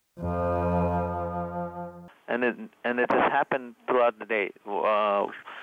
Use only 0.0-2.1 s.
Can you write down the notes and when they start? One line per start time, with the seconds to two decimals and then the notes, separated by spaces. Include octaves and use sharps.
0.19 F2 F3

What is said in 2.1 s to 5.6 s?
and it and it has happened throughout the day. Uh,